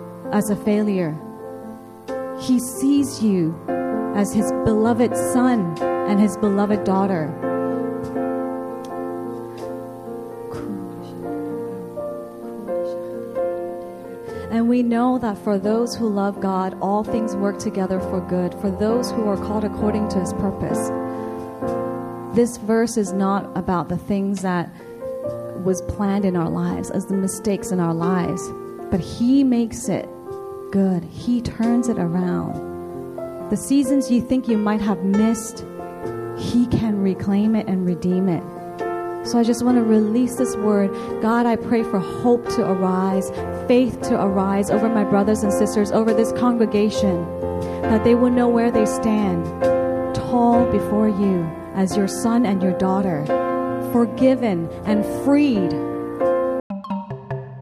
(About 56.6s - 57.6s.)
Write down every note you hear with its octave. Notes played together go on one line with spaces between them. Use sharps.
G3
C6
G3 A#5
C3
C3